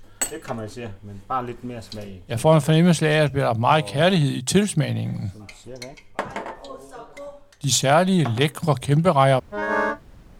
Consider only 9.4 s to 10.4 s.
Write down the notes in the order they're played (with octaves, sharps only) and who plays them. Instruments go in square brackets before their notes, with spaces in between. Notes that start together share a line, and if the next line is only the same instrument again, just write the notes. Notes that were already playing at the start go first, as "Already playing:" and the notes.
[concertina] G#3
D#4
C#5
A3
D4